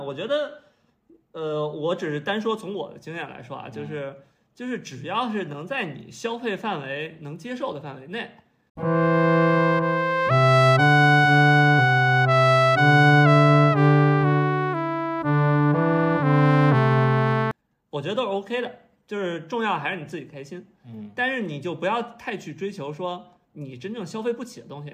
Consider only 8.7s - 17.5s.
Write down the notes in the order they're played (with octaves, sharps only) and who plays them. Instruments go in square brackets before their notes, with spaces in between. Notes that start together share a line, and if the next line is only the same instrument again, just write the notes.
[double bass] E3 [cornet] C5
[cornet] C5
[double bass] C3 [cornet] E5
[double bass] D3 [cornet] F#5
[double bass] D3
C3
[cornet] E5
[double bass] D3 [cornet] F#5
[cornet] E5
[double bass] D3 [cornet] G4
[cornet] F#4
E4
[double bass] D3 [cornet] D4
[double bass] E3 [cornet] D4
[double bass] D3 [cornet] C4
[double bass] C3 [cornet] A3